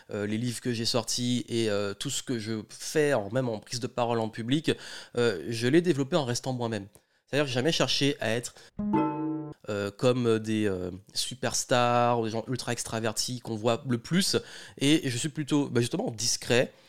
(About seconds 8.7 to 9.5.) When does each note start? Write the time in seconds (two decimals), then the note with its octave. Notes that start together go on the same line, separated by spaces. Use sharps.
8.79 G#3
8.93 D3 D#4 F#4 A#4 D5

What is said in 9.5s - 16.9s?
euh, comme des euh, superstars ou des gens ultra extravertis qu'on voit le plus. Et je suis plutôt bah, justement discret